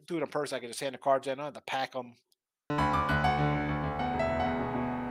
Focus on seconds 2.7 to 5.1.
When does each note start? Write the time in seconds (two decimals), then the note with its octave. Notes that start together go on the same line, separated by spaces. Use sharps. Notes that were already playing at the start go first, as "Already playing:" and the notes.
Already playing: D3
2.78 D2 B5
2.93 D2 D6
3.09 D2 F#6
3.24 D2 F#5
3.38 D3
3.54 D3
3.69 D2
3.83 D2
3.99 E2 F#5
4.14 E1
4.19 E5
4.29 E2
4.40 E2 F#5
4.59 B2
4.74 B2